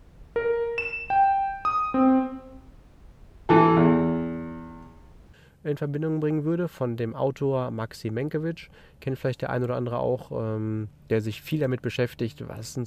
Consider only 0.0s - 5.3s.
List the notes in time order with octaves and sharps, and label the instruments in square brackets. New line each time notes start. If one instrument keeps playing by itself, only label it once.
[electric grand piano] A#4
E7
G5
D#6
C4
[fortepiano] E3 A4
E2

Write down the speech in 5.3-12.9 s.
in Verbindung bringen würde, von dem Autor Maxi Menkiewicz. Kennt vielleicht der ein oder andere auch, ähm, der sich viel damit beschäftigt, was sind